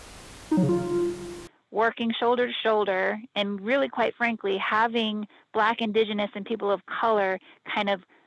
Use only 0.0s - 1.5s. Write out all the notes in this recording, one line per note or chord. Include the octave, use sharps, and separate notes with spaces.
D#4
F#3
C#3
F4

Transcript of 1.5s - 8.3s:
working shoulder to shoulder, and really, quite frankly, having Black, Indigenous, and people of color kind of